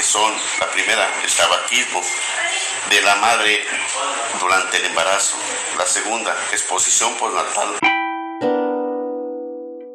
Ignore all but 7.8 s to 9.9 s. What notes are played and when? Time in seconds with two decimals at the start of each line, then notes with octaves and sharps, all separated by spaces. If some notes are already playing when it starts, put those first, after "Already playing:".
7.83 E4 G5 B5
8.41 B3 D4 A#4